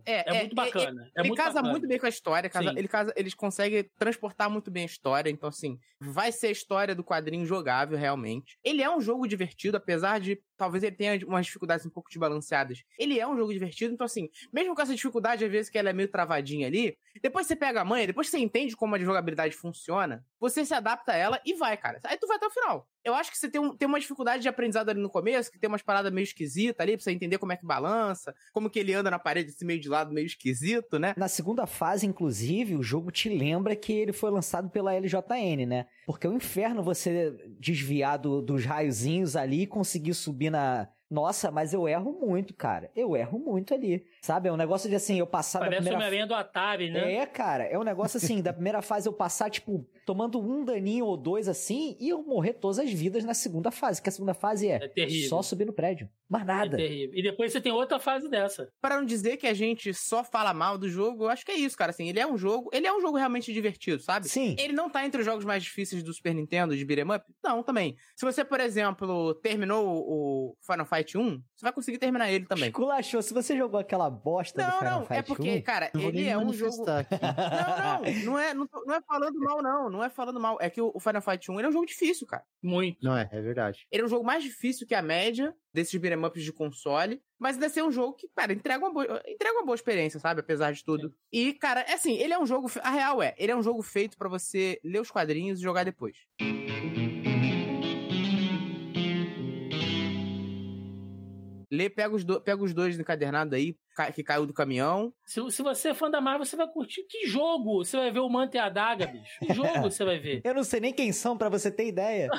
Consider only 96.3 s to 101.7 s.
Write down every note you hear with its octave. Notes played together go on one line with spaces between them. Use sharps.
A2 C#3
A2
E3
A#2
C3 G#3
B2
C3
F#3
F3
C#4
E3
C3 F#3
G3
F#3
E3
F3 G#3
C3
D#3
G2 E3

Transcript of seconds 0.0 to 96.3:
É, é, é muito bacana. É, é, ele muito casa bacana. muito bem com a história, casa, ele casa, eles conseguem transportar muito bem a história, então assim, vai ser a história do quadrinho jogável realmente. Ele é um jogo divertido, apesar de talvez ele tenha umas dificuldades um pouco desbalanceadas. Ele é um jogo divertido, então assim, mesmo com essa dificuldade, às vezes que ela é meio travadinha ali, depois você pega a manha, depois você entende como a jogabilidade funciona, você se adapta a ela e vai, cara. Aí tu vai até o final. Eu acho que você tem, um, tem uma dificuldade de aprendizado ali no começo, que tem umas paradas meio esquisitas ali, pra você entender como é que balança, como que ele anda na parede esse meio de lado meio esquisito, né? Na segunda fase, inclusive, o jogo te lembra que ele foi lançado pela LJN, né? Porque é o inferno você desviar do, dos raiozinhos ali e conseguir subir na, nossa, mas eu erro muito, cara. Eu erro muito ali. Sabe? É um negócio de assim, eu passar Parece da primeira... o do Atari, né? É, cara. É um negócio assim, da primeira fase eu passar, tipo, tomando um daninho ou dois assim, e eu morrer todas as vidas na segunda fase. Que a segunda fase é, é só subir no prédio. Mais nada. É terrível. E depois você tem outra fase dessa. Para não dizer que a gente só fala mal do jogo, eu acho que é isso, cara. Assim, ele é um jogo. Ele é um jogo realmente divertido, sabe? Sim. Ele não tá entre os jogos mais difíceis do Super Nintendo, de beat'em up? Não, também. Se você, por exemplo, terminou o Final Fight 1, você vai conseguir terminar ele também. Esculachou. Se você jogou aquela bosta não, do Final não, Fight é porque, 1, cara, ele é um jogo... não, não, não é, não, não, é falando mal, não. Não é falando mal. É que o Final Fight 1 ele é um jogo difícil, cara. Muito. Não é, é verdade. Ele é um jogo mais difícil que a média desses beat'em ups de console, mas deve ser um jogo que, cara, entrega uma boa, entrega uma boa experiência, sabe? Apesar de tudo. Sim. E, cara, é assim, ele é um jogo, a real é, ele é um jogo feito para você ler os quadrinhos e jogar depois.